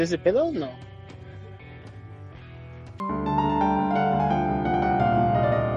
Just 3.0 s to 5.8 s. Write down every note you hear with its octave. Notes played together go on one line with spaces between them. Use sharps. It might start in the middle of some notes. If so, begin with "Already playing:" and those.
Already playing: G3 C6
D2
D3 A5
A#5
D2
A5
G3 G5
D2
F5
D3 F#5
D2
G#5
F3 G5
C2
F3 F#5
G5
C2 F#5
A#2 F5
F3
C2 D#5
D5
C2 D#5